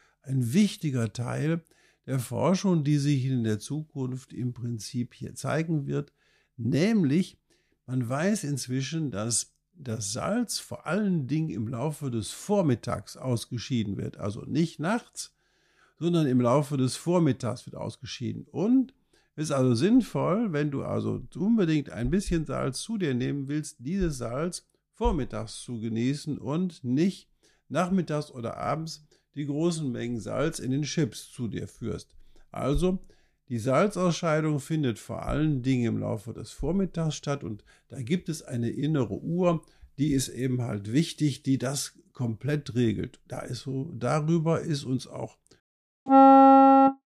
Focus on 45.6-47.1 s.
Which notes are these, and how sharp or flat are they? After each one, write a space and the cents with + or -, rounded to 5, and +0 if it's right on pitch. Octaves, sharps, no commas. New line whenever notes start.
C#4 -45